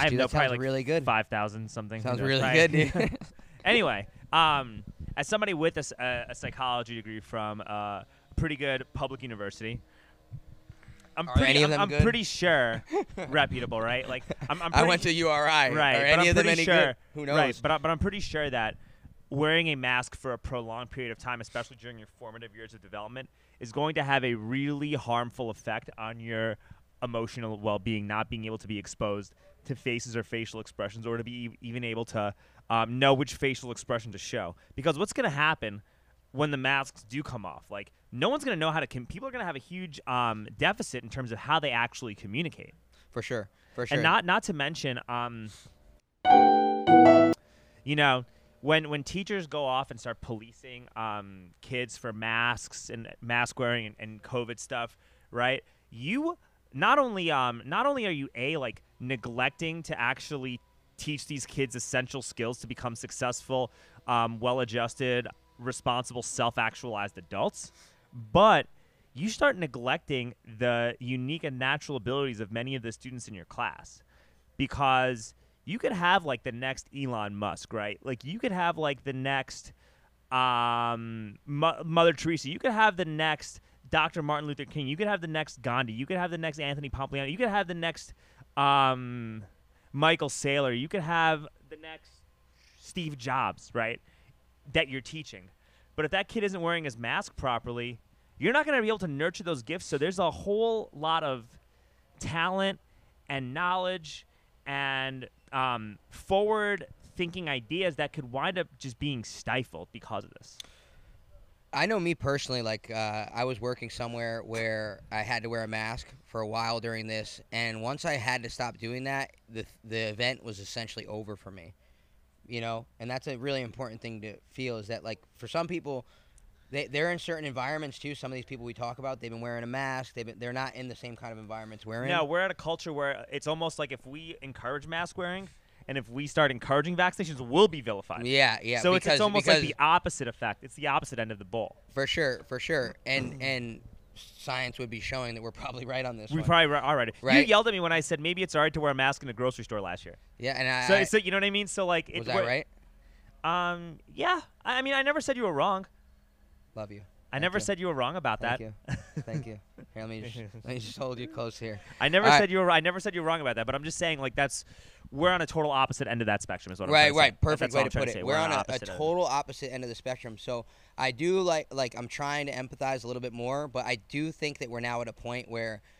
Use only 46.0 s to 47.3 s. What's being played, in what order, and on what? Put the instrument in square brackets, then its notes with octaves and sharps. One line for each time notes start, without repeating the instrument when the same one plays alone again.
[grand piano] F#5
[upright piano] A3 D4 G4 B4 [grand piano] G5
[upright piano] A2 E3 B3 E4 B4 [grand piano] F#5
[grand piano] E5